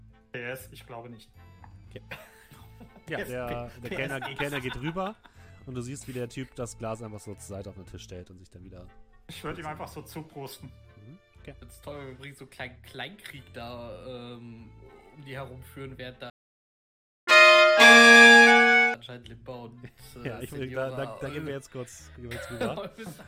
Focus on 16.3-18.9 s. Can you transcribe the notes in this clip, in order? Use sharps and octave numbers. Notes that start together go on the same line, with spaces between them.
F4 D#5
A#3 G#5 D6
F#5